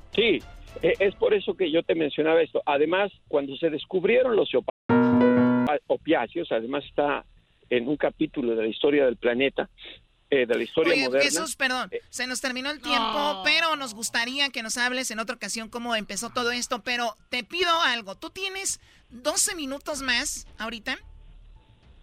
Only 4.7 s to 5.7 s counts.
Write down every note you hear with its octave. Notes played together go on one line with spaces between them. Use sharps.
B2 A#4
B2
B4
B2